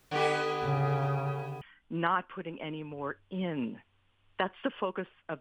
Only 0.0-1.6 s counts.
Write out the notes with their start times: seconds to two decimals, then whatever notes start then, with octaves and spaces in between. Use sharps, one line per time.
0.11 D3 B3 G4
0.64 C#3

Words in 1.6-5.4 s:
not putting any more in. That's the focus of